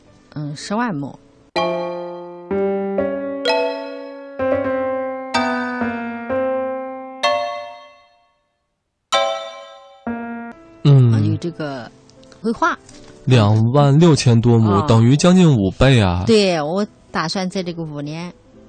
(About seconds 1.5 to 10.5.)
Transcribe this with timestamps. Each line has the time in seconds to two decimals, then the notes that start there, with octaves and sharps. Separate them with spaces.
1.56 F3 E5 G#5 C#6
2.51 G3
2.98 C#4
3.45 B4 E5 A5
4.39 C4
4.52 C#4
4.64 C4
5.34 B3 E5 G5 A#5 D#6 G6
5.81 A#3
6.30 C4
7.23 D5 F5 A#5 C#6
9.12 C#5 E5 G5 C6 E6
10.07 A#3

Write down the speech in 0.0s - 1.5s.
嗯十万亩，